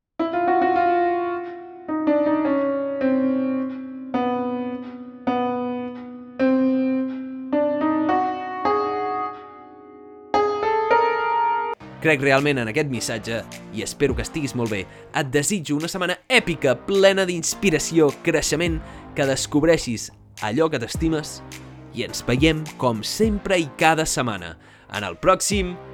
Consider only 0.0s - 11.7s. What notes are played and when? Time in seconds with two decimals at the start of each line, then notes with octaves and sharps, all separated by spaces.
0.19 E4
0.33 F4
0.48 F#4
0.62 F#4
0.76 F4
1.88 D#4
2.07 D4
2.26 D#4
2.45 C#4
3.01 C4
4.14 B3
5.27 B3
6.39 C4
7.53 D4
7.81 D#4
8.09 F#4
8.65 G#4
10.34 G#4
10.63 A4
10.91 A#4